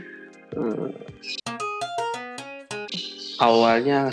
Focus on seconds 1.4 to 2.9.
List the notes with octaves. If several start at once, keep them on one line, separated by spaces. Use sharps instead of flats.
A#3
G#4
F5
A#4
B3
C#4
G#3